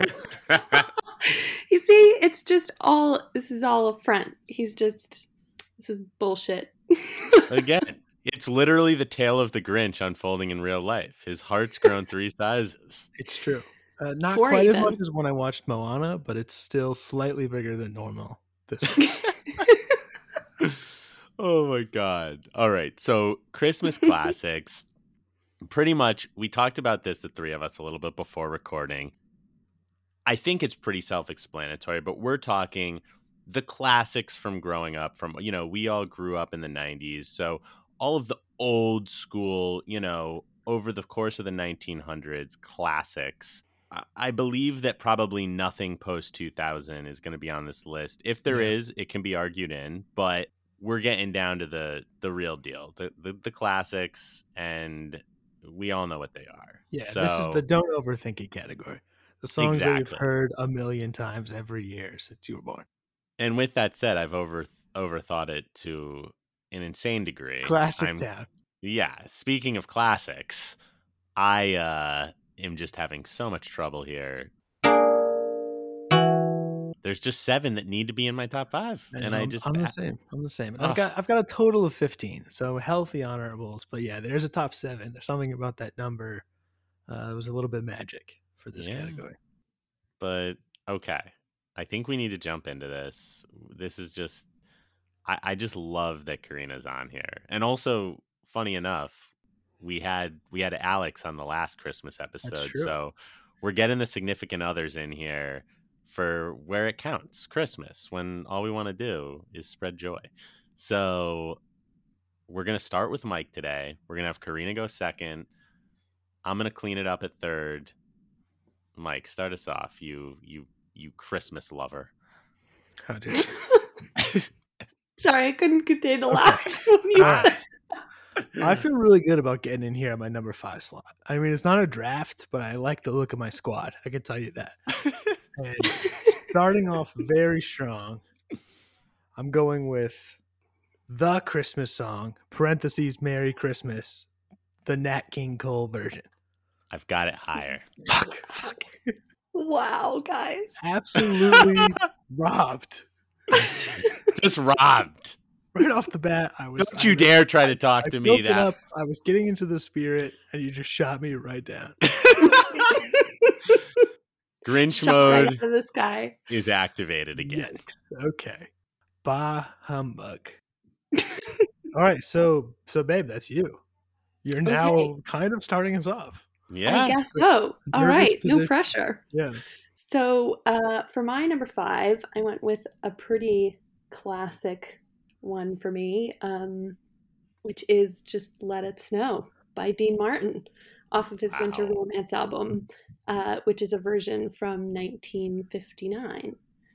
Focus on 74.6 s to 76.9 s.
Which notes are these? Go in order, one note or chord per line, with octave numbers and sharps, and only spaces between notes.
A#3 D4 G#4 A#4
E3 F#4